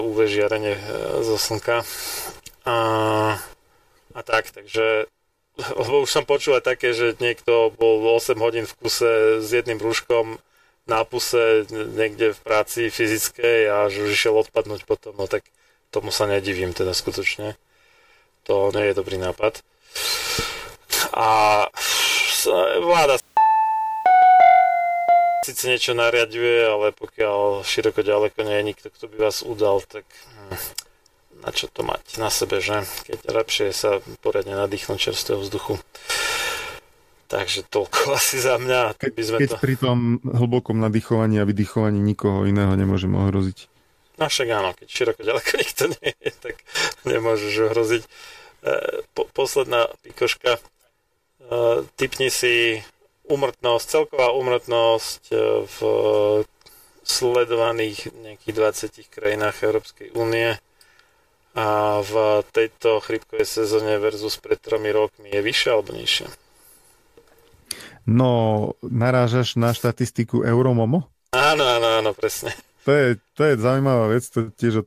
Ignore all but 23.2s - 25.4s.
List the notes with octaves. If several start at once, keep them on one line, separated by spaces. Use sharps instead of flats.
A5
F#5
F#5
F5
F5